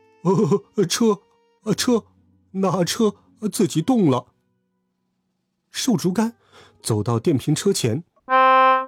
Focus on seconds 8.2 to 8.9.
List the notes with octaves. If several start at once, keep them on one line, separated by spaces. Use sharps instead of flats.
C4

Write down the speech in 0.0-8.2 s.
：“呃，车，呃，车，那车自己动了。”瘦竹竿走到电瓶车前，